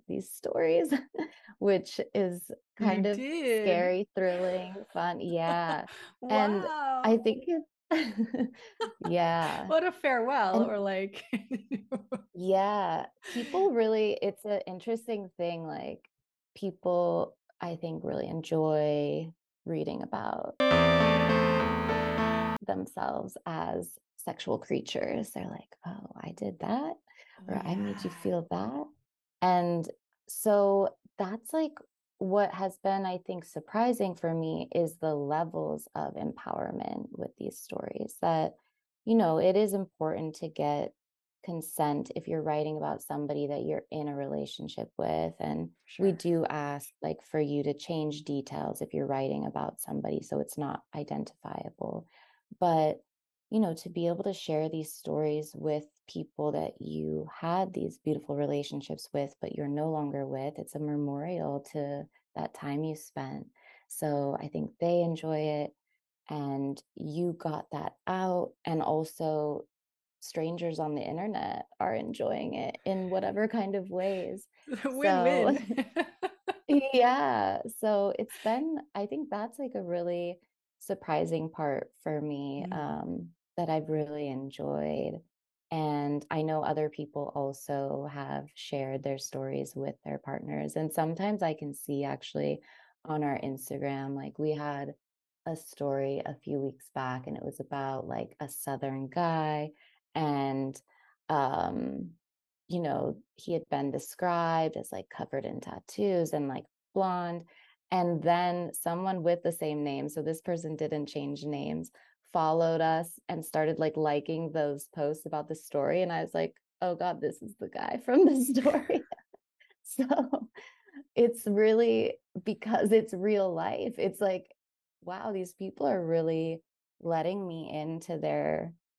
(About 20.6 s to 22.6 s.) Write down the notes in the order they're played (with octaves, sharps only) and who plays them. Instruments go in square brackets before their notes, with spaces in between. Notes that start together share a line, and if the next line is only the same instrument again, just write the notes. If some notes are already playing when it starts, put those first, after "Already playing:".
Already playing: [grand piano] C4 [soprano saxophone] D5
[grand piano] E2
A3
[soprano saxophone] D5
[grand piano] A3 [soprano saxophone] C5
[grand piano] E2
[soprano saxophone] D4 [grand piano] A4
[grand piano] A3 [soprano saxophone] E4